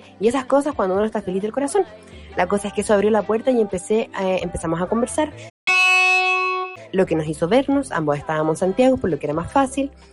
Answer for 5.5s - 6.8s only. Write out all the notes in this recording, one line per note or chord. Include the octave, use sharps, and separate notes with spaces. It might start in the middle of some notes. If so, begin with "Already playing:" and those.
F#4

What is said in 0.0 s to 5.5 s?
Y esas cosas cuando uno está feliz del corazón. La cosa es que eso abrió la puerta y empecé, eh, empezamos a conversar,